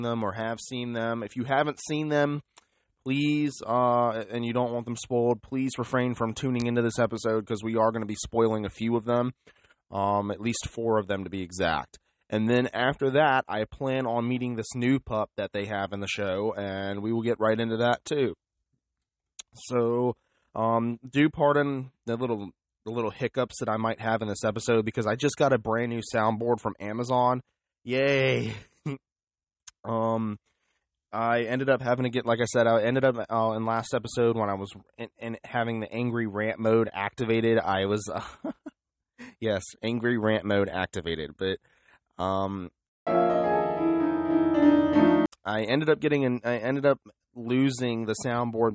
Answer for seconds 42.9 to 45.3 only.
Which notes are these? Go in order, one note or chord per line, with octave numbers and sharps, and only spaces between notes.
F3 A#3 C#4 E5
D#5
G#4
A4
E4
D#4
E4
D#4
D4
D#4
F3 A3 D4 D#4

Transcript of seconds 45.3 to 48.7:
I ended up getting an, I ended up losing the soundboard